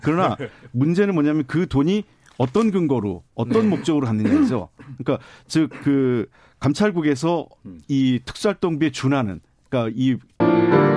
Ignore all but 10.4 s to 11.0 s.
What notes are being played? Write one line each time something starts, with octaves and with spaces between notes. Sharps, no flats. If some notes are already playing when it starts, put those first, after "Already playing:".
Already playing: A2 F3 A#3 D4
D3 G3 A#3